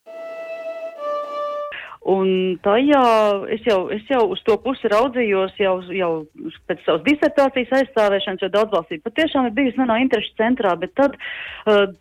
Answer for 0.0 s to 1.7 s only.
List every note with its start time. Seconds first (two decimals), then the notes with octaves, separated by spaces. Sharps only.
0.11 E5
0.98 D5
1.27 D5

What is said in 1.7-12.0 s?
Un tajā es jau, es jau uz to pusi raudzījos jau, jau pēc savas disertācijas aizstāvēšanas, jo daudzvalstība patiešām ir bijusi manā interešu centrā, bet tad uh,